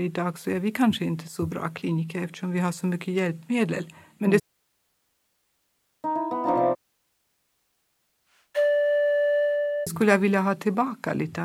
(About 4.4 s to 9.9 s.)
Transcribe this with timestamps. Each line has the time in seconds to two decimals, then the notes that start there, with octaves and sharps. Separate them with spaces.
6.04 D#4
6.15 E4
6.31 B3
6.44 F3 D4 D#4 F4
6.55 C3 D4
8.55 D5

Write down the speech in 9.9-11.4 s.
skulle jag vilja ha tillbaka lite.